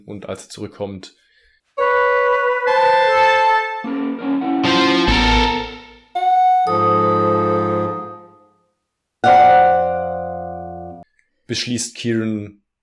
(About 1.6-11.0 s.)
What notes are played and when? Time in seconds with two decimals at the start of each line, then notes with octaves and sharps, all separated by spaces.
1.78 B4 C#5
2.67 C5 A5
3.07 A4
3.84 A#3 C#4 A#4
4.19 C#4 D4 A#4
4.41 C#4 E4 F#5
4.65 F3 C5
5.08 A1 B3 A4 A#4
6.15 F#5
6.67 G#2 F3 A4 D#6
9.24 F2 C5 D5 F5 F#5